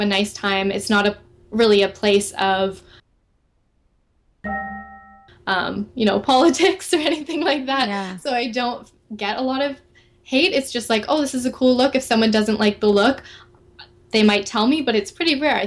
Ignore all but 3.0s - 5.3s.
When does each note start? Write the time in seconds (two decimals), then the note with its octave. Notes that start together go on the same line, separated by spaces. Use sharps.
4.44 C#2 G#3 F5 G5 E6 A#6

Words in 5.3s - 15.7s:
um, you know politics or anything like that. Yeah. So I don't get a lot of hate. It's just like, oh, this is a cool look. If someone doesn't like the look, they might tell me, but it's pretty rare. I